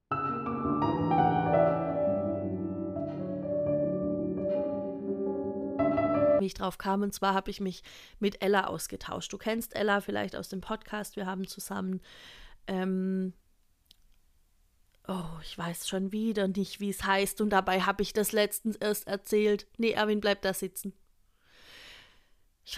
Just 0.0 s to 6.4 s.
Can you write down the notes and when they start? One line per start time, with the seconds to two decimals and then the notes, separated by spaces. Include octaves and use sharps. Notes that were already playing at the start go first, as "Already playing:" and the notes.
0.11 C#3 E6
0.29 A#3
0.46 A#3 D6
0.64 D2
0.82 E3 A#5
1.00 D2
1.11 G5
1.18 C#3 F#5
1.35 E3
1.46 D5
1.53 C#4 E5
1.71 C#4
1.89 C#4 D5
2.07 G2
2.24 E4
2.42 F#3
2.60 E4
2.78 E4
2.95 D3 E5
3.13 F#3
3.19 C#5
3.30 D3
3.42 D5
3.49 D3
3.66 D2 D5
3.83 F#3
4.02 D2
4.19 F#3
4.37 G3 D5
4.55 C#4
4.73 G3
4.90 G3
5.08 G3
5.26 C#4
5.43 G3
5.61 C#4
5.79 D2 E5
5.97 D2 E5
6.14 D5